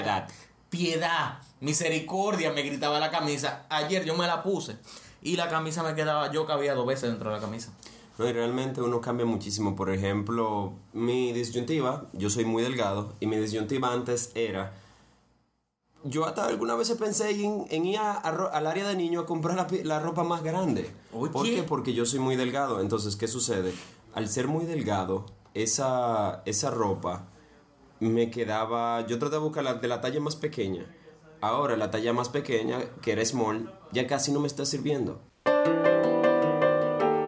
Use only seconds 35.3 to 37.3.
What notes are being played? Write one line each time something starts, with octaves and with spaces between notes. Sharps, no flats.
D4 C5 D5
E3
G3 C5 D5
B3
B3 C5 D5
D#3
F#4 C5 D5
B3
A#3 G4 A4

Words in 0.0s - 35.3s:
Piedad. piedad, misericordia, me gritaba la camisa. Ayer yo me la puse y la camisa me quedaba, yo cabía dos veces dentro de la camisa. No, y realmente uno cambia muchísimo. Por ejemplo, mi disyuntiva, yo soy muy delgado, y mi disyuntiva antes era. Yo hasta algunas veces pensé en, en ir a- a ro- al área de niño a comprar la, la ropa más grande. Oye. ¿Por qué? Porque yo soy muy delgado. Entonces, ¿qué sucede? Al ser muy delgado, esa, esa ropa me quedaba. Yo traté de buscar la de la talla más pequeña. Ahora, la talla más pequeña, que era small, ya casi no me está sirviendo.